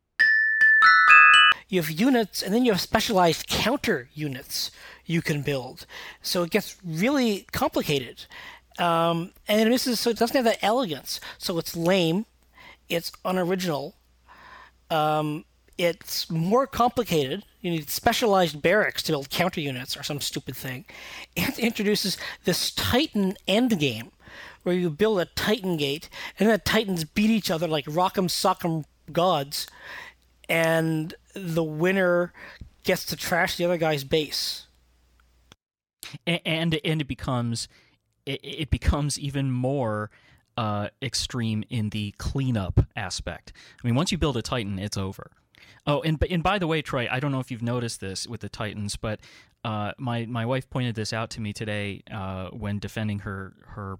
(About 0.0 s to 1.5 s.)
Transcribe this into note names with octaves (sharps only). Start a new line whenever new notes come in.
A6 A#6
A6
E6 F#6 B6
D#6 G#6 D#7 E7
F#7